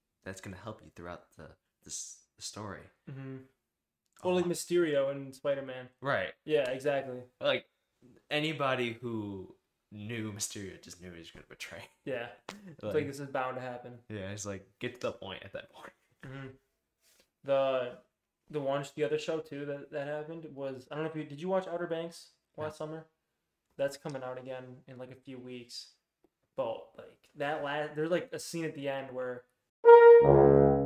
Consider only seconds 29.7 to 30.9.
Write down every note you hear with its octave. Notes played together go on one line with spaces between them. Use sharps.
A#4
C#2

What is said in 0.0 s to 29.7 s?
that's gonna help you throughout the this the story. hmm or like Mysterio and Spider Man. Right. Yeah, exactly. Like anybody who knew Mysterio just knew he was gonna betray. Yeah, Like, like this is bound to happen. yeah, it's like get to the point at that point. hmm The the one the other show too that that happened was I don't know if you did you watch Outer Banks last summer? That's coming out again in like a few weeks. But like that last there's like a scene at the end where